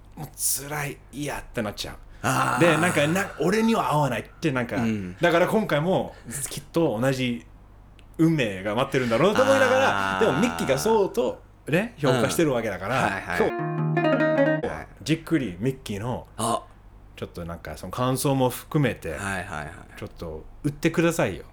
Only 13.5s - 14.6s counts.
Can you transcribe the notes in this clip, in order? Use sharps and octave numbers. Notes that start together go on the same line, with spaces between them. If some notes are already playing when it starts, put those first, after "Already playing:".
Already playing: A#3 F4
D#3
D#2
D#2 F4
D#4
C#4
A#3 D#4
D#3 C#4
D#4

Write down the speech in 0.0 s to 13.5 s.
もう辛いいやってなっちゃう。でなんかな俺には合わないってなんか、ん。だから今回もきっと同じ運命が待ってるんだろうと思いながらでもミッキーがそうとね評価してるわけだから、うんはいはいはい。